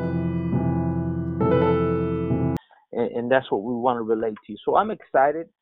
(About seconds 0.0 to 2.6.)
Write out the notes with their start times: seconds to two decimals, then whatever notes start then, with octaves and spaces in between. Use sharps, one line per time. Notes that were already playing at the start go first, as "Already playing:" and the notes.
Already playing: F2 C3 E3 B4
0.52 F2 C3 E3
1.41 F2 C3 E3 A4
1.51 B4
1.62 A4
2.29 F2 C3 E3